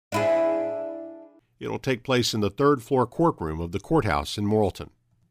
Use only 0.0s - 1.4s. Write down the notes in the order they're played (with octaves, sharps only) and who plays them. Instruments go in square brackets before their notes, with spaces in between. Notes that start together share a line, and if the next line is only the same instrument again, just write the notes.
[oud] D4 E4 G#4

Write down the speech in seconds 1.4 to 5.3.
It will take place in the third floor courtroom of the courthouse in Morrilton.